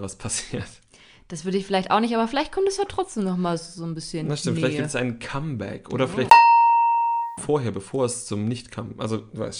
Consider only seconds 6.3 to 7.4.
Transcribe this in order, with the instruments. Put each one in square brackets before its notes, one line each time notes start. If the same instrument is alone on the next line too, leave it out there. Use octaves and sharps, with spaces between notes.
[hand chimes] A#5